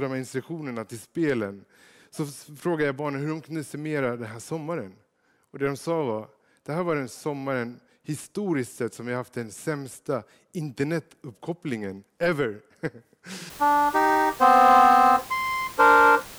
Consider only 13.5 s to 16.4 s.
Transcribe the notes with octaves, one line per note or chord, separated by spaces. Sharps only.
D4
D#4 G4
B3 C4 C5
C6
D4 A#4 C5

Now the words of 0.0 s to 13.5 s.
de här instruktionerna till spelen. Så frågade jag barnen hur de kunde summera den här sommaren. Och det de sa var, det här var den sommaren historiskt sett som vi haft den sämsta internetuppkopplingen ever.